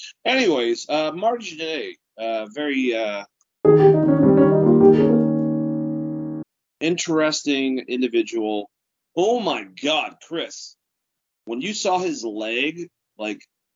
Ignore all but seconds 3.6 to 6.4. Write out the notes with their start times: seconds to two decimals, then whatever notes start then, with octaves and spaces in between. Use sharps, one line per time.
3.65 D#3 G#4
3.79 G4
3.84 D#3
3.94 D#4
4.03 D#3 C#4
4.18 C#4
4.23 G3 C4
4.37 C#4
4.42 D#3
4.52 D#4
4.61 A#3 F4
4.80 D#3 G4
4.95 G#4
5.00 C#4
5.09 A#3